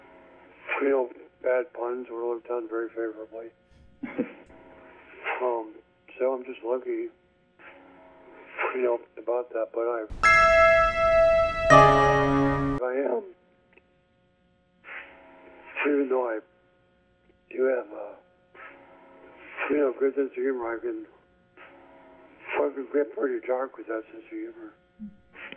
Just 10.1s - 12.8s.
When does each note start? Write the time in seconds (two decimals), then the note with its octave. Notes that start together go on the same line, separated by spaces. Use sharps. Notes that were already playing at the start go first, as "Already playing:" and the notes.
10.23 E5 E6 G#6 C7
11.70 C#3 G#4 D5 D#5 A#6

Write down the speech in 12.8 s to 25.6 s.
I am, even though I do have, uh, you know, good sense of humor, I can, I can get pretty dark with that sense of humor.